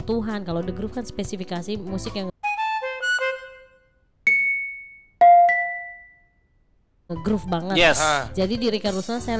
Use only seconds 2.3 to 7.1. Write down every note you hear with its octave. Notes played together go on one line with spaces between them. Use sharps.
G#5
A5
C5
F#6
C5
C#7
F5
B6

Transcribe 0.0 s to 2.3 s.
Tuhan kalau The Groove kan spesifikasi musik yang